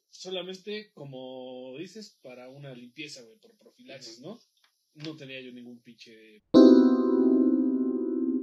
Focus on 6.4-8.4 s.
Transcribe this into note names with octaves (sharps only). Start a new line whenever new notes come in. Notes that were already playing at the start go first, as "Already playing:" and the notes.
B3 C4 D#4 E4 F#4 G4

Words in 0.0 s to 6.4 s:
solamente, como dices, para una limpieza, güey, por profilaxis, ¿no? No tenía yo ningún pinche